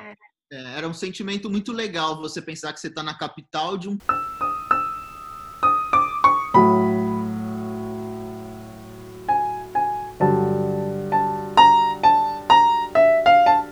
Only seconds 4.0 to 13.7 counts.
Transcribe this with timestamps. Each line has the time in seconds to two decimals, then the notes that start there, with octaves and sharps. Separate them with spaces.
4.09 E6
4.41 D#6
4.71 E6
5.63 D#6
5.93 D6
6.24 C#6
6.54 A2 F#3 B5
9.29 G#5
9.75 G#5
10.20 G2 D3 F#3 A5
11.12 A5
11.57 A#5
12.03 A5
12.50 A#5
12.95 E5
13.26 F5
13.46 A5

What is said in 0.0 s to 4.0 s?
é, É, era um sentimento muito legal você pensar que você está na capital de um